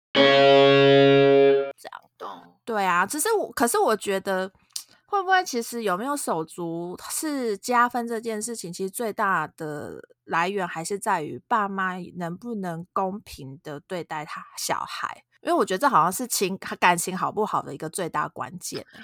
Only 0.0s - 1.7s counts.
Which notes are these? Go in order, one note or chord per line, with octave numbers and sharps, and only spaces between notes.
G#4 C#5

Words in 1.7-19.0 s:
这样，懂？对啊，只是我，可是我觉得，会不会其实有没有手足是加分这件事情，其实最大的来源还是在于爸妈能不能公平的对待他小孩。因为我觉得这好像是情感情好不好的一个最大关键。